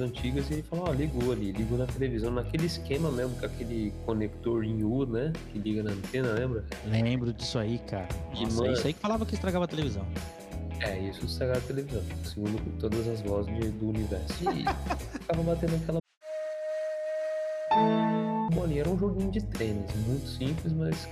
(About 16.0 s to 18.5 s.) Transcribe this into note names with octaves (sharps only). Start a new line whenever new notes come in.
D#5
E3 A3 A5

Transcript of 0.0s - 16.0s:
antigas e ele falou, ó, ligou ali, ligou na televisão, naquele esquema mesmo, com aquele conector em U, né? Que liga na antena, lembra? Lembro disso aí, cara. E, Nossa, mano- isso aí que falava que estragava a televisão. É, isso estragava a televisão, segundo todas as vozes de- do universo. E ficava batendo aquela